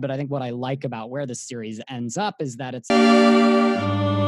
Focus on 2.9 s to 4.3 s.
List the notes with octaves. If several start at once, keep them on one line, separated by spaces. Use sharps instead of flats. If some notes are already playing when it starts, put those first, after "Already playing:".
Already playing: A#3 D4 G4 D5 F5
G#2 G3 D4